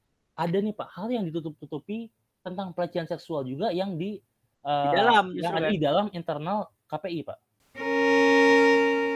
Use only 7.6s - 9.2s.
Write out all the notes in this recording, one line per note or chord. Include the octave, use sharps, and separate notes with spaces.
C#4 A#4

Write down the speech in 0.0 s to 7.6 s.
ada nih Pak hal yang ditutup-tutupi tentang pelecehan seksual juga yang di uh, di dalam yang ada di dalam internal KPI pak.